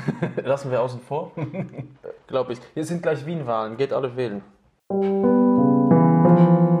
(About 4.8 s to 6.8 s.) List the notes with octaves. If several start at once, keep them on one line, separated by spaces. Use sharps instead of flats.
G3
B3
C#3
E3
F3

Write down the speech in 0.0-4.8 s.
lassen wir außen vor, glaube ich. Hier sind gleich Wien-Wahlen, geht alle wählen.